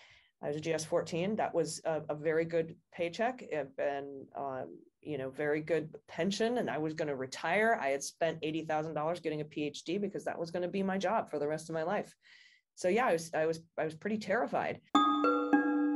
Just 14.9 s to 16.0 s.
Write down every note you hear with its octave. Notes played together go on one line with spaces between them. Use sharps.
D4 D#6
B4
D4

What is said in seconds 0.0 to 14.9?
i was a gs 14 that was a, a very good paycheck and um, you know very good pension and i was going to retire. I had spent $80000 getting a phd because that was going to be my job for the rest of my life. So yeah i was i was i was pretty terrified.